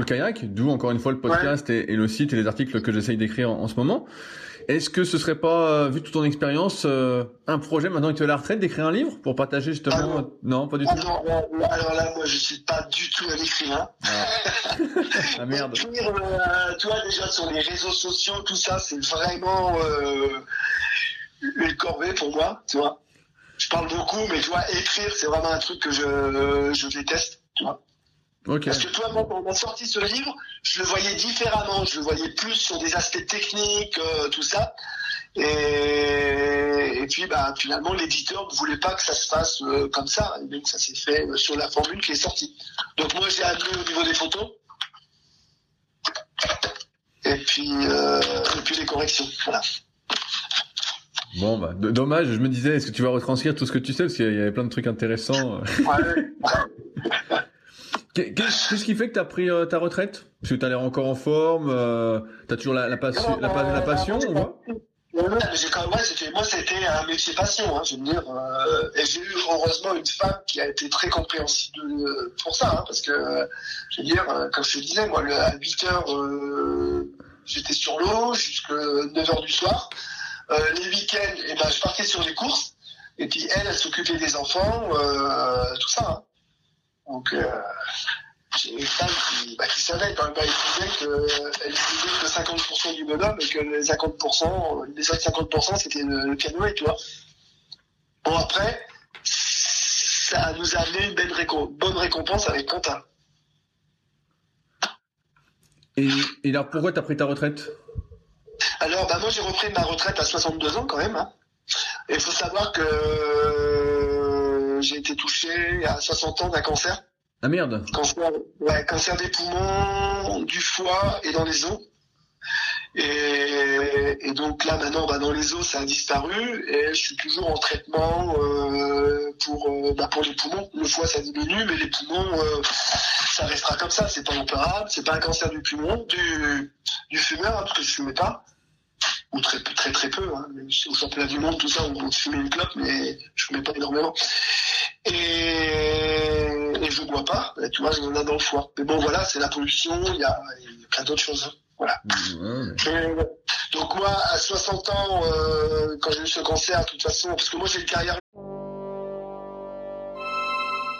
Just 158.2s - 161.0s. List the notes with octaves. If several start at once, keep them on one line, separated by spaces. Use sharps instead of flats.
G1 G3
C6 E6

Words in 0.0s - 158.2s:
kayak, d'où encore une fois le podcast et, le site et les articles que j'essaye d'écrire en, ce moment. Est-ce que ce serait pas, euh, vu toute ton expérience, euh, un projet maintenant que tu es à la retraite d'écrire un livre pour partager justement ah Non, pas du ah tout. Non, alors là, moi, je suis pas du tout un écrivain. Ah, ah merde. Écrire, toi déjà sur les réseaux sociaux, tout ça, c'est vraiment une corvée pour moi, tu vois je parle beaucoup, mais tu vois, écrire, c'est vraiment un truc que je, je déteste, tu vois. Parce que toi, quand on a sorti ce livre, je le voyais différemment, je le voyais plus sur des aspects techniques, euh, tout ça. Et, et puis, bah, finalement, l'éditeur ne voulait pas que ça se fasse euh, comme ça. Et donc, ça s'est fait euh, sur la formule qui est sortie. Donc, moi, j'ai amené au niveau des photos. Et puis, et puis les corrections. Voilà. Bon, bah, dommage, je me disais, est-ce que tu vas retranscrire tout ce que tu sais? Parce qu'il y avait plein de trucs intéressants. Qu'est-ce qui fait que tu as pris euh, ta retraite? Parce que tu as l'air encore en forme, euh, tu as toujours la, la, passion, la, la, passion on voit? Moi, c'était un métier passion, hein, je veux dire. Euh, et j'ai eu heureusement une femme qui a été très compréhensible pour ça, hein, parce que, je veux dire, comme je te disais, moi, à 8 heures, j'étais sur l'eau jusqu'à 9 heures du soir. Euh, les week-ends, et eh ben, je partais sur les courses. Et puis elle, elle s'occupait des enfants, euh, tout ça. Donc euh, j'ai une femme qui, bah, qui savait quand elle disait que elle disait que 50% du bonhomme et que les 50%, les autres 50% c'était le, le tu vois. Bon après, ça nous a amené une bonne, bonne récompense avec Quentin. Et, et alors pourquoi t'as pris ta retraite? Alors, bah, moi, j'ai repris ma retraite à 62 ans quand même. Hein. Et il faut savoir que euh, j'ai été touché à 60 ans d'un cancer. Ah merde. Cancer, ouais, cancer des poumons, du foie et dans les os. Et, et donc là maintenant, bah, dans les os, ça a disparu et je suis toujours en traitement euh, pour euh, bah, pour les poumons. Le foie, ça diminue, mais les poumons, euh, ça restera comme ça. C'est pas opérable, c'est pas un cancer du poumon, du du fumeur, hein, parce que je fumais pas ou très très très peu. Hein. Au championnat du monde, tout ça, on, fumait une clope, mais je fumais pas énormément. Et, et je bois pas. tu vois, j'en ai dans le foie. Mais bon, voilà, c'est la pollution. Il y a, plein d'autres choses. Hein. Voilà. donc moi, à 60 ans, euh, quand j'ai eu ce cancer, de toute façon, parce que moi j'ai une carrière